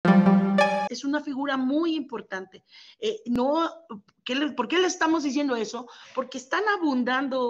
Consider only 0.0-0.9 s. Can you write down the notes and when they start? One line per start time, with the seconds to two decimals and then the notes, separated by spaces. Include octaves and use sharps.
0.05 F3 G3
0.26 G3
0.58 D5 G#5